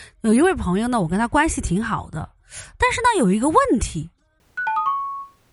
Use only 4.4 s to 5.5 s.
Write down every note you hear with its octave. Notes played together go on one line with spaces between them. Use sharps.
F#6
A5
D#6
C#6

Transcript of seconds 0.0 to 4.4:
有一位朋友呢，我跟他关系挺好的，但是呢，有一个问题，